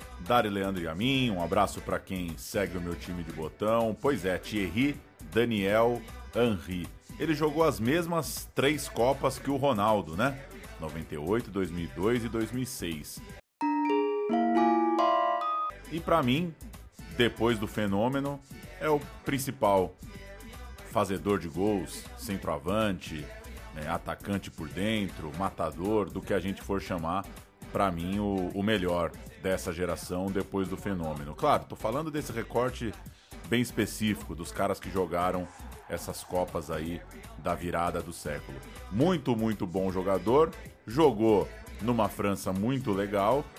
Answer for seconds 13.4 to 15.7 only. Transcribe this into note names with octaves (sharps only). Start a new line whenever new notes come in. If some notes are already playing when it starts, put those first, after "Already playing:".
D4 A#5
G#4 D7
A#3 E4 F5
E4 F4 G#5 D6
D5 E5 F5 B5 C6 D6
D#6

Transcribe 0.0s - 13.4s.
Dari Leandro e a mim, um abraço para quem segue o meu time de botão. Pois é, Thierry, Daniel, Henry. Ele jogou as mesmas três Copas que o Ronaldo, né? 98, 2002 e 2006.